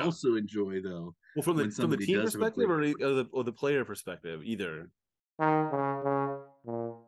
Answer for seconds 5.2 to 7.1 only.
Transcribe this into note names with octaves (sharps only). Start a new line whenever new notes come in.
D#3
C#3
C#3
A#2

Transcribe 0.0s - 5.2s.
also enjoy though Well, from the from the team does have a perspective or, the- or the or the player perspective, either.